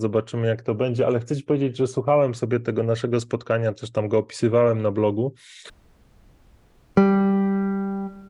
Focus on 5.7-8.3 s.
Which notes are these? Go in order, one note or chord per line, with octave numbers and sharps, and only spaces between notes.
G3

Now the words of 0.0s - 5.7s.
zobaczymy jak to będzie, ale chcę Ci powiedzieć, że słuchałem sobie tego naszego spotkania, też tam go opisywałem na blogu